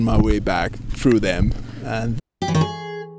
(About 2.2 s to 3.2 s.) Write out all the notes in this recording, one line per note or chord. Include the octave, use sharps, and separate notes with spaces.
G4
E3
D#3
G#4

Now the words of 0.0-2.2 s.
my way back through them, and